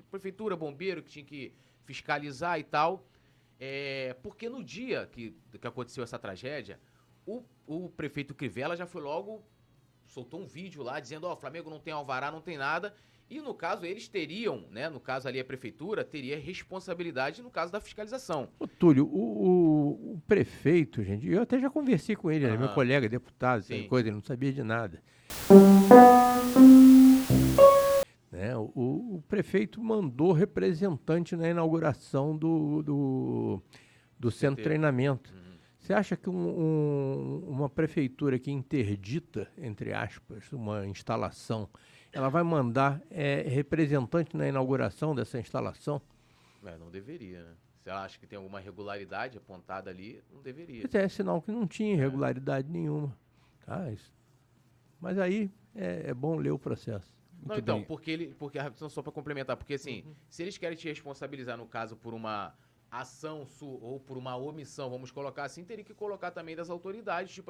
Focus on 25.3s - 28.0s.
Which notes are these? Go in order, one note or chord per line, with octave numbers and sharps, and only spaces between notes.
G3
B3
C4
C2
C#5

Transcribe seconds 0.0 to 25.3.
Prefeitura, bombeiro, que tinha que fiscalizar e tal. É, porque no dia que, que aconteceu essa tragédia, o, o prefeito Crivella já foi logo soltou um vídeo lá dizendo, ó, oh, Flamengo não tem alvará, não tem nada. E no caso, eles teriam, né? No caso ali, a prefeitura teria responsabilidade no caso da fiscalização. Ô, Túlio, o, o, prefeito, gente, eu até já conversei com ele, uhum. meu colega deputado, essa coisa, ele não sabia de nada.